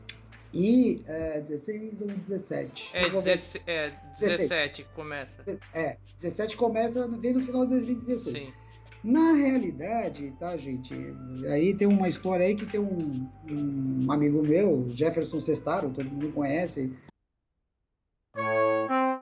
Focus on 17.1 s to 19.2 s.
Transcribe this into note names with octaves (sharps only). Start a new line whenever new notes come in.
A2 C#5
C4